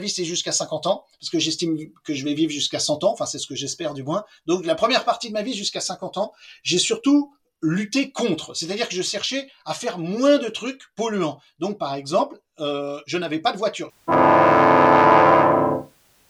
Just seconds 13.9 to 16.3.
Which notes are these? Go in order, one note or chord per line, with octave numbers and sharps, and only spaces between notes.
F2 A2 D3 D#3 C4 E4